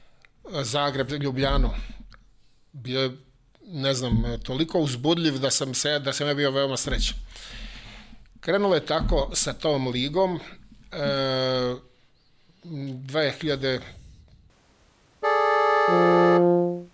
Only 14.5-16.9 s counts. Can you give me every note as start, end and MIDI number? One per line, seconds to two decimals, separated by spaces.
15.23 16.37 68
15.23 16.37 69
15.23 16.37 74
15.90 16.83 53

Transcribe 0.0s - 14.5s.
Zagreb, Ljubljano, bio je, ne znam, toliko uzbudljiv da sam se, da sam ja bio veoma srećan. Krenulo je tako sa tom ligom, e, 2000